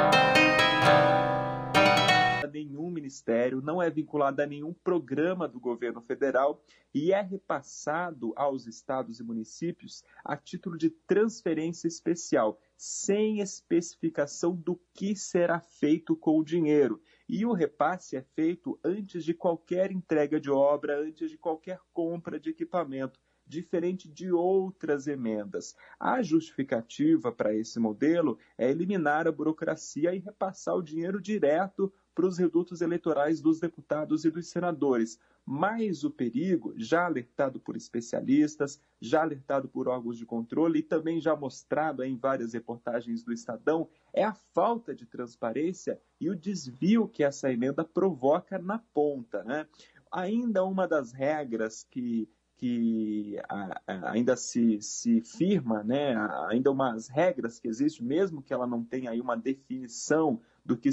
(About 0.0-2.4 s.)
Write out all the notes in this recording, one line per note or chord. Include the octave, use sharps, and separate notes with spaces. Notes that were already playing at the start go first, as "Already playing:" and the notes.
Already playing: C3 D#3 G3 B3
C4 C5
D#4 D#5
E4 E5
C3 D#3 G3 B3
B2 G3 D#4 G5
F#5
E5
F#4 F#5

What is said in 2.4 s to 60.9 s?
a nenhum ministério, não é vinculado a nenhum programa do governo federal e é repassado aos estados e municípios a título de transferência especial, sem especificação do que será feito com o dinheiro. E o repasse é feito antes de qualquer entrega de obra, antes de qualquer compra de equipamento diferente de outras emendas. A justificativa para esse modelo é eliminar a burocracia e repassar o dinheiro direto para os redutos eleitorais dos deputados e dos senadores. Mas o perigo, já alertado por especialistas, já alertado por órgãos de controle e também já mostrado em várias reportagens do Estadão, é a falta de transparência e o desvio que essa emenda provoca na ponta. Né? Ainda uma das regras que que ainda se, se firma, né, ainda umas regras que existem, mesmo que ela não tenha aí uma definição do que